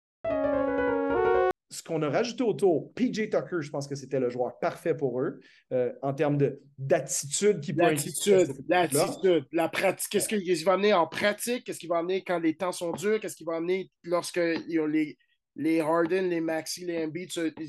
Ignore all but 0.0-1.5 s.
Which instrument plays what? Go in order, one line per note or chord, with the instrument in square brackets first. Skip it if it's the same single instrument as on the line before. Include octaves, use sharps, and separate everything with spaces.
[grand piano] E5
[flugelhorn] C#4 [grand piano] D#5
[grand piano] D5
C5
C#5
B4
B4
A#4
A#4
[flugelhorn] F#4 [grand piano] A4
[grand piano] A#4
C5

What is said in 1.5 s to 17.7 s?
ce qu'on a rajouté autour, PJ Tucker, je pense que c'était le joueur parfait pour eux euh, en termes d'attitude qui peut L'attitude, l'attitude, la pratique. Qu'est-ce qu'il va amener en pratique? Qu'est-ce qu'il va amener quand les temps sont durs? Qu'est-ce qu'il va amener lorsque les, les Harden, les Maxi, les Embiid se,